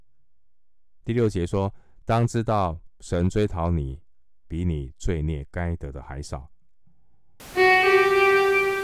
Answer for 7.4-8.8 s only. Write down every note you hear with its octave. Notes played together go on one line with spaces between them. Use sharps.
F#4
G4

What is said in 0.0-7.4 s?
第六节说：“当知道，神追讨你，比你罪孽该得的还少。”